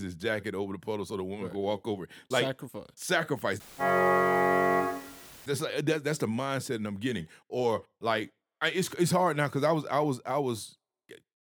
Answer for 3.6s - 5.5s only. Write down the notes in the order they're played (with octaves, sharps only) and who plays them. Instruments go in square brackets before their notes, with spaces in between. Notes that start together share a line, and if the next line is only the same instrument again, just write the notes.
[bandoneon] F#2 C#3 C#4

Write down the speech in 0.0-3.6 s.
his jacket over the puddle so the woman Right. can walk over like Sacrifice. sacrifice.